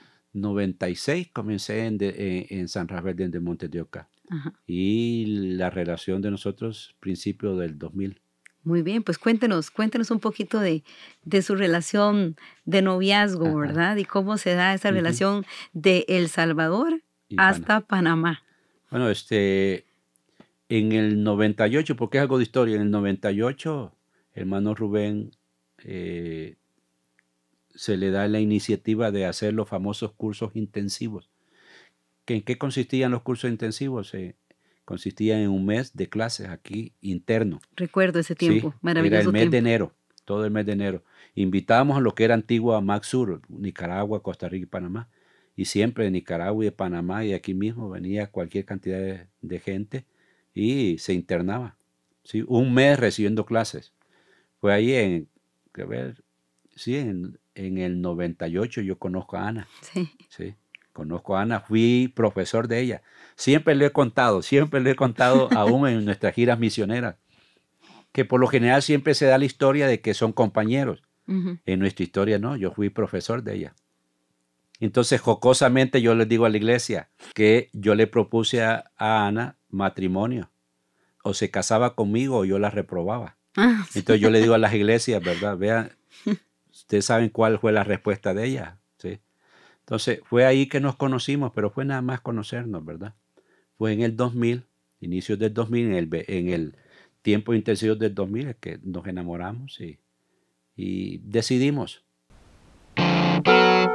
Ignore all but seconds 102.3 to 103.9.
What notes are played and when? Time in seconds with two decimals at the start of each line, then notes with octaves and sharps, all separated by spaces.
102.98 D3 F3
103.47 F#3 B3 A4 A#4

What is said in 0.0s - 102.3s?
96 comencé en, en, San Rafael de Monte de Oca. Y la relación de nosotros, principio del 2000. Muy bien, pues cuéntenos, cuéntenos un poquito de, su relación de noviazgo, ¿verdad? Y cómo se da esa relación de El Salvador hasta Panamá. Bueno, este, en el 98, porque es algo de historia, en el 98, hermano Rubén eh, se le da la iniciativa de hacer los famosos cursos intensivos. ¿En qué consistían los cursos intensivos? Eh, consistía en un mes de clases aquí interno. Recuerdo ese tiempo, maravilloso. Era el mes de enero, todo el mes de enero. Invitábamos a lo que era antiguo a Max Sur, Nicaragua, Costa Rica y Panamá. Y siempre de Nicaragua y de Panamá y aquí mismo venía cualquier cantidad de, gente y se internaba. ¿sí? Un mes recibiendo clases. Fue ahí en, ver, sí, en, en el 98 yo conozco a Ana. Sí. sí. Conozco a Ana, fui profesor de ella. Siempre le he contado, siempre le he contado aún en nuestras giras misioneras, que por lo general siempre se da la historia de que son compañeros. En nuestra historia no, yo fui profesor de ella. Entonces, jocosamente yo les digo a la iglesia que yo le propuse a, Ana matrimonio. O se casaba conmigo o yo la reprobaba. Ah, Entonces yo le digo a las iglesias, ¿verdad? Vean, ustedes saben cuál fue la respuesta de ella. Entonces fue ahí que nos conocimos, pero fue nada más conocernos, ¿verdad? Fue en el 2000, inicios del 2000, en el, en el tiempo intensivo del 2000, que nos enamoramos y, decidimos.